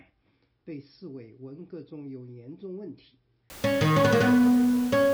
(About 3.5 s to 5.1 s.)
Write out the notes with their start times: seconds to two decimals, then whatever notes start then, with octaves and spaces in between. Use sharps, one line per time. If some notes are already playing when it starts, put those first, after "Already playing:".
3.64 C#4
3.81 D#3
3.96 C#4
4.04 B3
4.12 A#3
4.20 B3
4.92 C#4